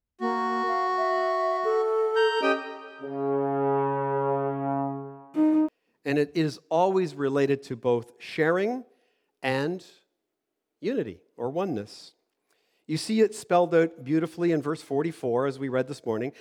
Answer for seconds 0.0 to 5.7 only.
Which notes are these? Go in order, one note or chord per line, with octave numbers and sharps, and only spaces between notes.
A#3 F#4
F5
E5
A4
A#5 G6
C#4 G4 D#5 G5
C#3
D#4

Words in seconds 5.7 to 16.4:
And it is always related to both sharing and unity or oneness. You see it spelled out beautifully in verse 44 as we read this morning.